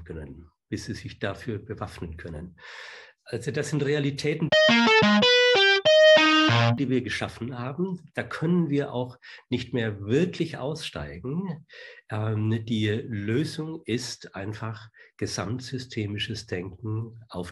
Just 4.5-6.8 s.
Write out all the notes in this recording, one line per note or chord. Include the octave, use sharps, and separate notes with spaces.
D#5
A#3
A4
G#3
B4
G4
D#5
D#4
A#2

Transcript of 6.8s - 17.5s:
die wir geschaffen haben. Da können wir auch nicht mehr wirklich aussteigen. Ähm, die Lösung ist einfach gesamtsystemisches Denken auf